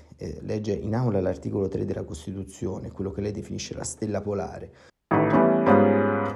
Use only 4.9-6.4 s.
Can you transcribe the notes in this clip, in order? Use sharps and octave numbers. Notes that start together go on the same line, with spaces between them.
A1 D#3 A3 B4
E3 G3 A3 B3 C#4
G#2 G3 G#3 B3 C#4 F4